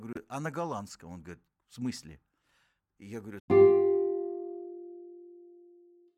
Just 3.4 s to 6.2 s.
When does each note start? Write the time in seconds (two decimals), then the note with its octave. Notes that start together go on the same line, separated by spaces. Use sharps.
3.50 F4 G4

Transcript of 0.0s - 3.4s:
говорю, а на голландском? Он говорит, в смысле? И я говорю,